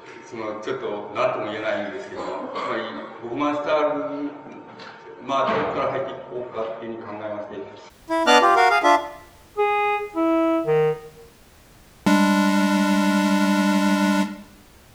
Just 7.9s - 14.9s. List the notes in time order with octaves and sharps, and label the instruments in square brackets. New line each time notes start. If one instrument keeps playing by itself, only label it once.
[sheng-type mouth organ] E4
B3 D4 D#5 D6 F6 F#6
F4 G4
F#4 A#4 F5
G#4 F5
D4 F4 E5
[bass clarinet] G#4
E4
D#3
[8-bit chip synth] G3 G#3 D4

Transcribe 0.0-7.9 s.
その、ちょっと何とも言えないんですけども、つまり、ボフマンスターまあ、どこから入っていこうかっていうふうに考えまして、